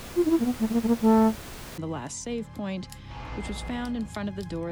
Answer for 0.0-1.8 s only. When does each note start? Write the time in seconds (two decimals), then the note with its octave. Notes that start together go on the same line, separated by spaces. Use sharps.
0.16 F4
0.25 D#4
0.30 E4
0.40 A#3
0.45 B3
0.60 A3
0.70 A3
0.73 A#3
0.83 A3
0.88 A#3
1.01 A3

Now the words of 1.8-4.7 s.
the last save point, which was found in front of the door